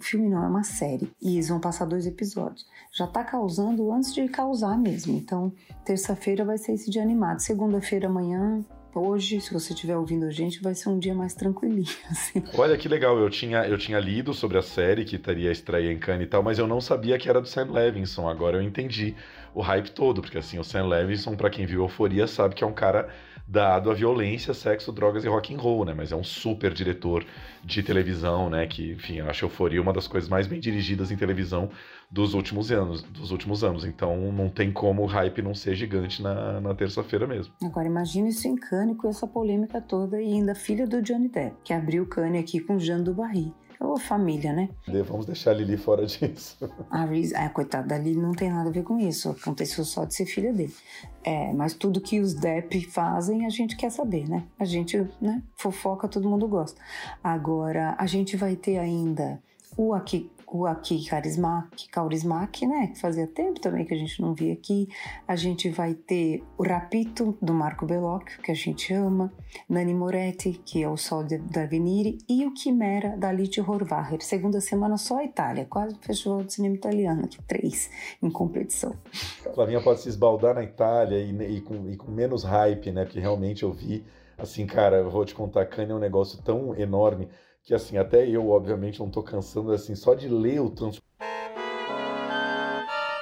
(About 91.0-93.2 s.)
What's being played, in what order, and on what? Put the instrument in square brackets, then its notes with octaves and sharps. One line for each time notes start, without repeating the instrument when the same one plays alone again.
[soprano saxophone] A3 [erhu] A#4 [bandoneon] C5 G#5 A5
[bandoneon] A#3 G#4 [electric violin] F#4 [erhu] B4
[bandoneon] C#3 G#3 C#4 [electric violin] B3 G#4
[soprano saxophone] A5 [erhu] G6
[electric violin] D5 D#5 [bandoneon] A#5 [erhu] F6